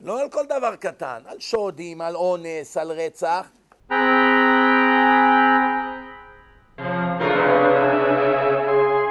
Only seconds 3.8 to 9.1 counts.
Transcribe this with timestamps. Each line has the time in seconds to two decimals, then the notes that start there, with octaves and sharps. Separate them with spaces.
3.91 C4 G#4 G5 A#5 B5 F#6
6.78 C3 F3
7.20 C#3 A3 D4 F4 A#4
7.33 C3 B3 C#4
7.76 G#4 E5
8.68 G#4 G#5 C6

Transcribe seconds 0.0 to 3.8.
לא על כל דבר קטן, על שודים, על אונס, על רצח,